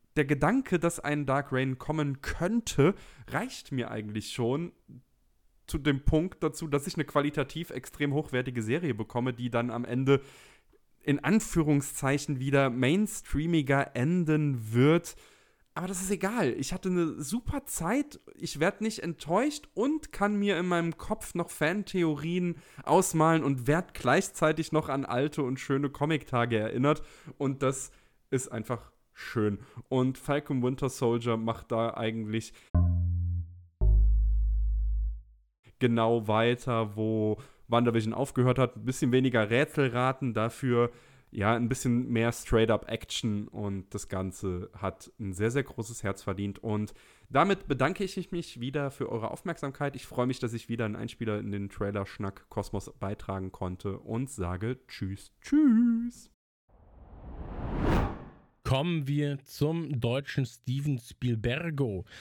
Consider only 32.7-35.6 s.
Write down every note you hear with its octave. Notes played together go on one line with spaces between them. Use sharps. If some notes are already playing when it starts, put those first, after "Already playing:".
F2
G#1